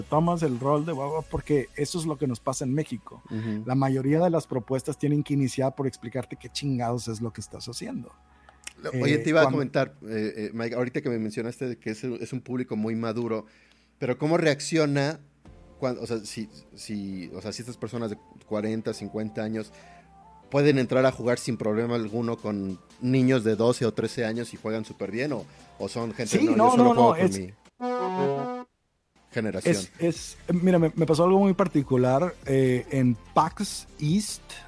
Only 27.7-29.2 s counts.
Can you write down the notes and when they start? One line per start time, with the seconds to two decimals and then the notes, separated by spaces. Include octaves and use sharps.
27.81 B3
27.99 F#3
28.17 C#3
28.36 B3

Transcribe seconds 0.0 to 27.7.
tomas el rol de baba, porque eso es lo que nos pasa en México. La mayoría de las propuestas tienen que iniciar por explicarte qué chingados es lo que estás haciendo. Oye, te iba a comentar, eh, eh, Mike, ahorita que me mencionaste que es, es, un público muy maduro, pero ¿cómo reacciona cuando, o sea, si, si, o sea, si estas personas de 40, 50 años pueden entrar a jugar sin problema alguno con niños de 12 o 13 años y juegan súper bien o, o, son gente sí, no, no, no, es, mi